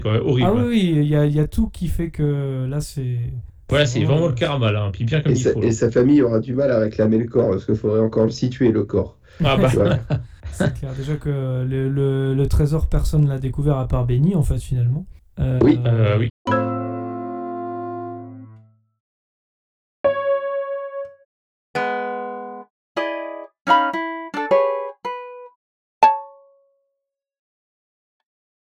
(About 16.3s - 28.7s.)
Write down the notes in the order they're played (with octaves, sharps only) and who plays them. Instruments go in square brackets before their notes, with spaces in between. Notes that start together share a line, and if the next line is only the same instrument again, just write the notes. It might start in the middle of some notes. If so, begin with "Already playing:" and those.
[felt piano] A2 E6 [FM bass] C4 [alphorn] F4 [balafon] C5 B5
[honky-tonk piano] C#5
[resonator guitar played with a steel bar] G#3 B3
[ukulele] E4 G#4 D5 D#5
C#4 D#4 F5 B5
E4
D4 A4
G4 G#4 B4 C#5
B4
[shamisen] C#5 A5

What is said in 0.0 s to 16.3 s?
quand même, horrible. Ah oui, oui, il y a, il y a tout qui fait que là, c'est. Voilà, c'est vraiment le karma là, hein, puis bien comme Et il sa, faut. et sa famille aura du mal à réclamer le corps parce qu'il faudrait encore le situer le corps. Ah bah, Voilà. C'est clair. Déjà que le, le- le trésor, personne l'a découvert à part Benny, en fait, finalement. Euh, Oui. Euh, oui.